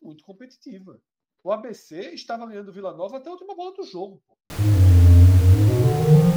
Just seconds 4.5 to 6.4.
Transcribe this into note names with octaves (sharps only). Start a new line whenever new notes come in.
G#2
F#2
F2
F#2
F#2
G#2
B2
D3
D#3
F3